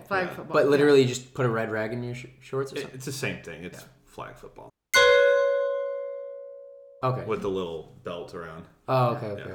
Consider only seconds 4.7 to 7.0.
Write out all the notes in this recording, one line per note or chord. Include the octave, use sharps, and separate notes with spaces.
B4 C#5 C6 F#6 C7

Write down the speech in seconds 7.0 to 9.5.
Okay. With the little belt around. Oh, okay, okay, Yeah.